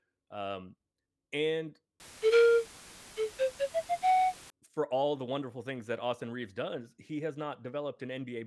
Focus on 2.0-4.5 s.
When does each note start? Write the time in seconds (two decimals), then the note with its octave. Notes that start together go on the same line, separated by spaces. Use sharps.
2.23 A4
2.31 A#4
3.17 A4
3.39 C5
3.60 C#5
3.74 E5
3.89 F5
4.02 F#5